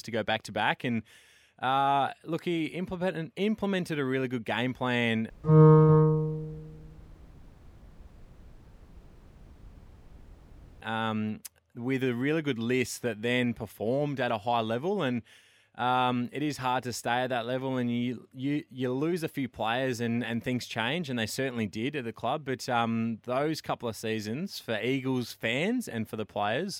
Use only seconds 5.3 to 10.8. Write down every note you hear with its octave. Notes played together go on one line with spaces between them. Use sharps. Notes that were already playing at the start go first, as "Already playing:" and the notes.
D#3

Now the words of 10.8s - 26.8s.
um, with a really good list that then performed at a high level, and um, it is hard to stay at that level, and you you you lose a few players, and, and things change, and they certainly did at the club. But um, those couple of seasons for Eagles fans and for the players